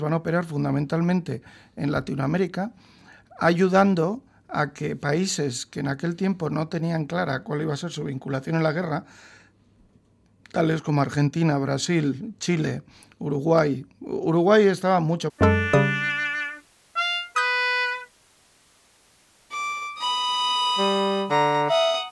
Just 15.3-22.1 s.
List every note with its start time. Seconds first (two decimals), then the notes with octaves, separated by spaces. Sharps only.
15.41 F#2 G#3 D4 A4
15.73 C#3 G3 D#6
16.96 F5
17.36 B4 D#6 G6
19.51 D6
19.98 B5 D#6
20.78 G3
21.30 D3 A#5
21.70 E5 F#5 D#6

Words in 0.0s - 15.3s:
van a operar fundamentalmente en Latinoamérica, ayudando a que países que en aquel tiempo no tenían clara cuál iba a ser su vinculación en la guerra, tales como Argentina, Brasil, Chile, Uruguay. Uruguay estaba mucho